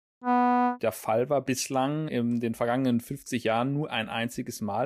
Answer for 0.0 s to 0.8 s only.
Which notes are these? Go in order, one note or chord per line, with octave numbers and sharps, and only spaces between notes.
B3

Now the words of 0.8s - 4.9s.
der Fall war. Bislang in den vergangenen 50 Jahren nur ein einziges Mal.